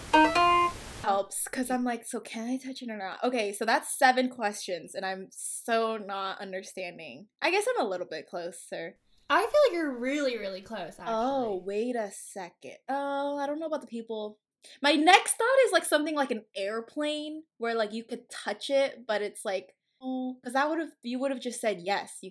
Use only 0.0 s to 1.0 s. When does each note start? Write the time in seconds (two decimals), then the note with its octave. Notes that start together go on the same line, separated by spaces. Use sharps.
0.14 D#4
0.24 E5
0.35 F4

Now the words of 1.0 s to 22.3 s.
helps because i'm like so can i touch it or not okay so that's seven questions and i'm so not understanding i guess i'm a little bit closer I feel like you're really, really close. Oh, actually. oh wait a second oh i don't know about the people my next thought is like something like an airplane where like you could touch it but it's like oh because that would have you would have just said yes you